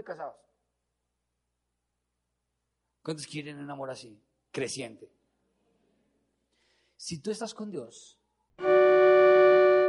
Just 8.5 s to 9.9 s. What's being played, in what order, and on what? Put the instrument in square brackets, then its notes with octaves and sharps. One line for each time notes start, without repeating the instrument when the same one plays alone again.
[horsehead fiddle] F#4 D5